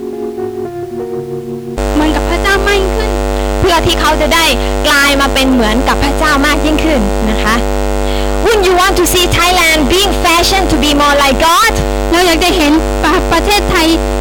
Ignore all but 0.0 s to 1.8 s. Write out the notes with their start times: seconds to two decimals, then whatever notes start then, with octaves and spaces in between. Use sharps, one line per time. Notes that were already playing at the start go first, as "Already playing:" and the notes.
Already playing: A#3 C#4 F4 F#4 G#4
0.12 A#3 F4 G#4
0.38 G#2 F#4
0.64 C#3 F4
0.83 F#4
0.91 A#3
1.00 F#4 A#4
1.17 C#3
1.43 A#3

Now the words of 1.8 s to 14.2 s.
เหมือนกับพระเจ้ามากยิ่งขึ้นเพื่อที่เขาจะได้กลายมาเป็นเหมือนกับพระเจ้ามากยิ่งขึ้นนะคะ Wouldn't you want to see Thailand being fashioned to be more like God? เราอยากจะเห็นประประเทศไทย